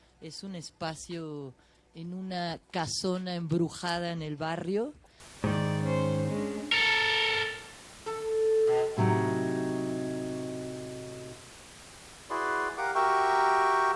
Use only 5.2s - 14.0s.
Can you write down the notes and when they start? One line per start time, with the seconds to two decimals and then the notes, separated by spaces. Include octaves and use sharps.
5.44 G#2 D#3 D5
5.83 C#4 C5
6.28 G#3 C#4 D4
6.72 A4 A#4
8.06 A4
8.67 B2
8.97 A2 C3 F#3 D#4
12.30 E4 F#4 G#4 B4 D5 C6
12.78 G4 A#4 F5 F#5 D6
12.95 F#4 G4 A#4 E5 G5 C#6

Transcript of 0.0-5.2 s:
Es un espacio en una casona embrujada en el barrio